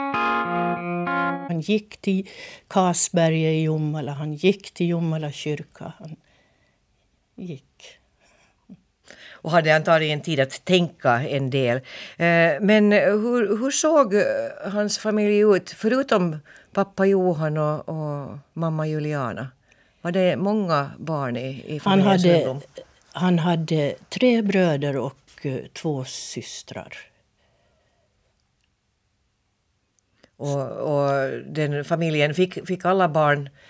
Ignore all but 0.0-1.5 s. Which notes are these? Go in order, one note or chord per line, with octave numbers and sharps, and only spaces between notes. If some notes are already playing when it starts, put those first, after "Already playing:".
Already playing: C#4
A#3 F4 G#4
F3
F3
C#4 F4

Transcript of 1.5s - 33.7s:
Han gick till Kasberget i Jomala, han gick till Jomala kyrka. Han gick. Och hade antagligen tid att tänka en del. Eh, men hur, hur såg hans familj ut, förutom pappa Johan och, och mamma Juliana? Var det många barn i, i han hade, han hade tre bröder och uh, två systrar. Och, och den familjen, fick, fick alla barn